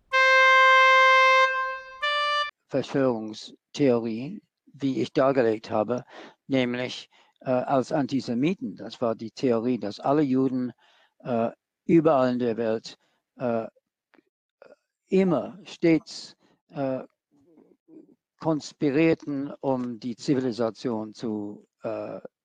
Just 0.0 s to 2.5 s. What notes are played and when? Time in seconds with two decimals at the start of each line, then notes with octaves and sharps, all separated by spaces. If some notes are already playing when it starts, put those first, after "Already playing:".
0.13 C5
2.02 D5